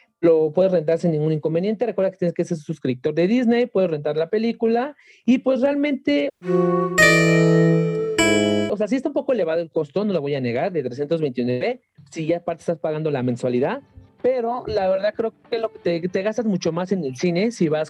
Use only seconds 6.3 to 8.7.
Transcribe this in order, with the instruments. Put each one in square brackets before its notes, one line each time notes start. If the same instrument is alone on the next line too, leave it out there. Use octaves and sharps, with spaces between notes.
[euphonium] F3 [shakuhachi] F#4
[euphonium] E3 [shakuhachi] A4 [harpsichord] D5 D#5
[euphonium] G#2 [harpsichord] E4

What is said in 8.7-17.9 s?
o sea, sí está un poco elevado el costo, no lo voy a negar, de 329, si ya aparte estás pagando la mensualidad, pero la verdad creo que que te, gastas mucho más en el cine si vas